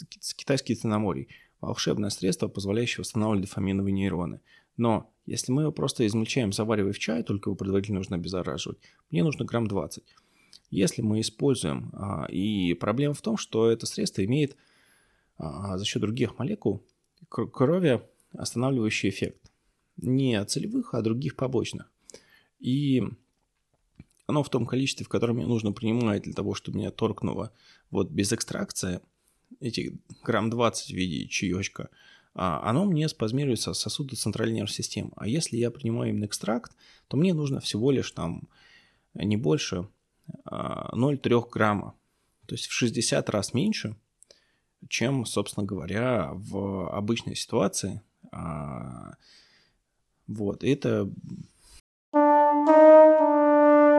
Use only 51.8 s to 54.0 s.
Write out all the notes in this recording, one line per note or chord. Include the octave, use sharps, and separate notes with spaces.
D4
D#4
D4